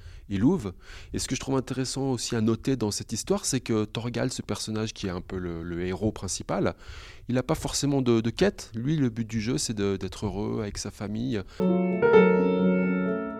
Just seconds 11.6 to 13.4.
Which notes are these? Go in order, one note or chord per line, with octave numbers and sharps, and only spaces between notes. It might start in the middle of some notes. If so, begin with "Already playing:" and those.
Already playing: F#3 A4
F4
A3
A#4
F#3 A4
C#4
F#3
C#4
A3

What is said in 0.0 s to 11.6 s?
et Louve. Et ce que je trouve intéressant aussi à noter dans cette histoire, c'est que Torgal, ce personnage qui est un peu le, héros principal, il n'a pas forcément de, quête. Lui, le but du jeu, c'est d'être heureux avec sa famille.